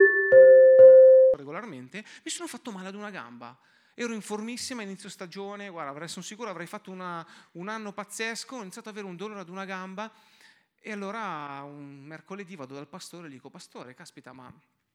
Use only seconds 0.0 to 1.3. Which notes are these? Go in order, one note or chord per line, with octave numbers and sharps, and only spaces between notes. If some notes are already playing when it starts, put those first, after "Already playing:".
Already playing: G4 A6
C5
C5